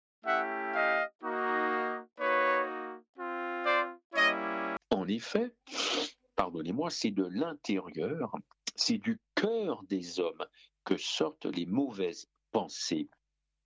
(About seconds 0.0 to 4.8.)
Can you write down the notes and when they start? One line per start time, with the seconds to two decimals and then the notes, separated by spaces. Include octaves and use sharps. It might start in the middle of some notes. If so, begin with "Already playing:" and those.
0.25 A3 C#4 E4 G4 E5 F#5
0.73 D#5 F5
1.22 A#3 D#4 F#4
2.20 A#3 D#4 F#4 B4 C#5
3.17 C4 F4
3.66 C5 D5
4.14 G3 A#3 C#4 E4 C#5 D#5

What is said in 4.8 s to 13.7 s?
En effet, pardonnez-moi, c'est de l'intérieur, c'est du cœur des hommes que sortent les mauvaises pensées,